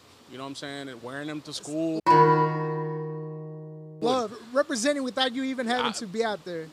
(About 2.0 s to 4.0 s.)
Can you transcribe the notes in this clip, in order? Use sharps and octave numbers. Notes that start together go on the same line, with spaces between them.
D#3 F4 F#4 B5